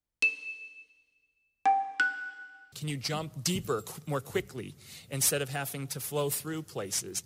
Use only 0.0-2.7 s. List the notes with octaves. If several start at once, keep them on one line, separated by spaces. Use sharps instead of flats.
E7
G5
F#6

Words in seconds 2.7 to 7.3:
Can you jump deeper, qu- more quickly, instead of having to flow through places?